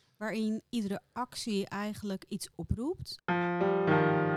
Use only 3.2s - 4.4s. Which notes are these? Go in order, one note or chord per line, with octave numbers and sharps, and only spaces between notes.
F3
G3
D#3
F3